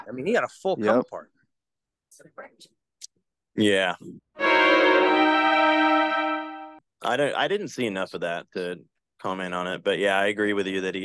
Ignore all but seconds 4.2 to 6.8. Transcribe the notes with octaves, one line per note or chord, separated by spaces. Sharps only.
D#4 E4 F#4 A#4 C5 C#5
D#4 E5 G5